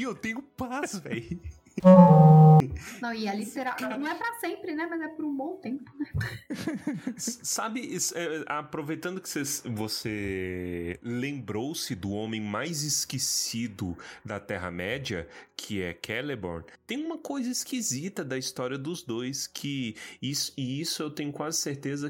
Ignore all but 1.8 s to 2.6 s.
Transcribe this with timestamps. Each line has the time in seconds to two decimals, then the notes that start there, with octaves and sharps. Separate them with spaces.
1.85 F#3
1.96 F3
2.07 D#3